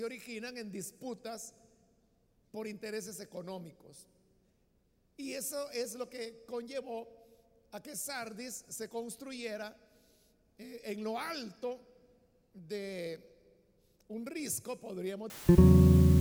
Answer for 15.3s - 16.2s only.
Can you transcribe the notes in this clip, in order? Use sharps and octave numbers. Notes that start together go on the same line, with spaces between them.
F3
E2 C#3 F#3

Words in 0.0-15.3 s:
originan en disputas por intereses económicos. Y eso es lo que conllevó a que Sardis se construyera eh, en lo alto de un risco, podríamos